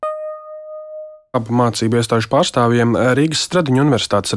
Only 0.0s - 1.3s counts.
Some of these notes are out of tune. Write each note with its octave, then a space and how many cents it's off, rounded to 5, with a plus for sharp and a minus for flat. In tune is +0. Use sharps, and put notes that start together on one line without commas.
D#5 -15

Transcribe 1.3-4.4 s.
abu mācību iestāžu pārstāvjiem. Rīgas Stradiņu universitātes